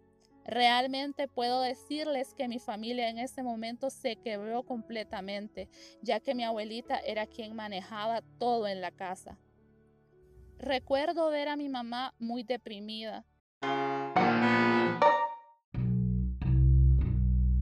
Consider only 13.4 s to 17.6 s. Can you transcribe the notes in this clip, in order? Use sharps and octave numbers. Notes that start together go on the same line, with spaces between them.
C#3 F4
A#2 D#3 F3 F#5
B3
D5 A#5
B1
C2
B1 G2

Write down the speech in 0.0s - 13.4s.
Realmente puedo decirles que mi familia en ese momento se quebró completamente, ya que mi abuelita era quien manejaba todo en la casa. Recuerdo ver a mi mamá muy deprimida